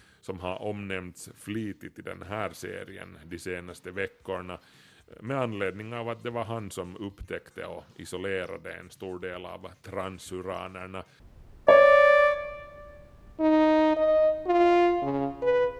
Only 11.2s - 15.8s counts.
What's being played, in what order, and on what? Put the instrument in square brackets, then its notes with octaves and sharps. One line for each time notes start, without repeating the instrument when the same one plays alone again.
[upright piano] C#5 [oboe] D5
[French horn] D#4
D#5
F4
C#3
B4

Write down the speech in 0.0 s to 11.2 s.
som har omnämnts flitigt i den här serien de senaste veckorna med anledning av att det var han som upptäckte och isolerade en stor del av transuranerna